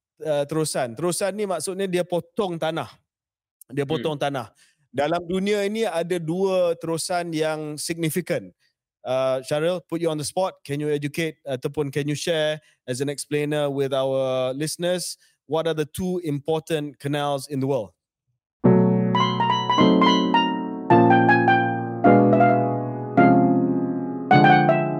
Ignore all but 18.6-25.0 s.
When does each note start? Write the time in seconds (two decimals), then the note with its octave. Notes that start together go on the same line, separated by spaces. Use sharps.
18.64 B2 F#3 A3
19.15 B5
19.20 C6
19.40 A#5
19.50 B5
19.70 B5
19.77 F#3 A3 C4 D#4 C6
20.02 C6
20.06 B5
20.34 A#5
20.90 A#2 F3 A#3 C#4 F4 A5
21.10 G5
21.29 G#5
21.48 G5
22.04 B2 G#3 B3 D4 F#4 F5
22.33 E5
22.40 F5
22.50 E5
23.17 C3 F3 G#3 C#4 F5
24.31 D3 F3 G#3 F#5
24.44 G5
24.50 F#5
24.69 E5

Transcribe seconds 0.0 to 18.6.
uh, terusan terusan ni maksudnya dia potong tanah dia potong hmm. tanah dalam dunia ini ada dua terusan yang signifikan uh, Cheryl put you on the spot can you educate ataupun can you share as an explainer with our listeners what are the two important canals in the world